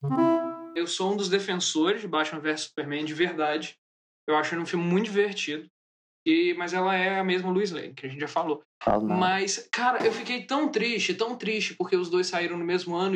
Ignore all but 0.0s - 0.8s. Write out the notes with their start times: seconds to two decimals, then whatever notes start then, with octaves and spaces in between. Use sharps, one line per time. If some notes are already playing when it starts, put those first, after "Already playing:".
0.03 C#3
0.10 C4
0.17 E4